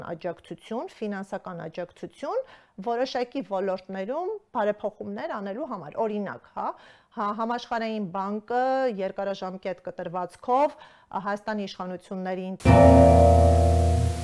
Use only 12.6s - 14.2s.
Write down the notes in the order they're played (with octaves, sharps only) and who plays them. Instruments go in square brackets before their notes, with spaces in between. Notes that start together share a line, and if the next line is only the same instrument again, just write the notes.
[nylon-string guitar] E2 A#2 C4